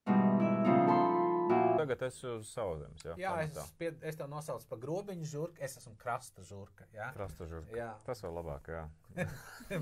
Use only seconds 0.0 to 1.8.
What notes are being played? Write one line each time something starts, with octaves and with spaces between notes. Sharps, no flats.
G#2 B2 D#3 E3 G3
E4 E5
A#2 C#3 F3 B3 D#4
A4 A5 B5 C6
A#2 F3 E4 F#4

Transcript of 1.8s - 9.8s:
tagad esi uz savzemes. Jā, Jā, pamatā. es, pie, es tev nosaucu par grobiņu žurku, es esmu krasta žurka. Jā, Krasta žurka. Jā. Tas vēl labāk, jā.